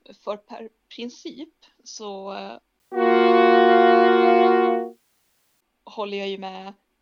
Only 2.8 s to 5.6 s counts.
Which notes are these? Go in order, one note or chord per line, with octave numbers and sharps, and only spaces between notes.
A#3 F4 F#4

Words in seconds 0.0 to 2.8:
För per princip så eh,